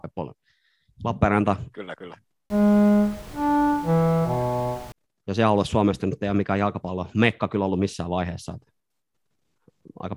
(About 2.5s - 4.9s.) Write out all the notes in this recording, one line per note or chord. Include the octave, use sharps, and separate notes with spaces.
G#3
D4
E3
B2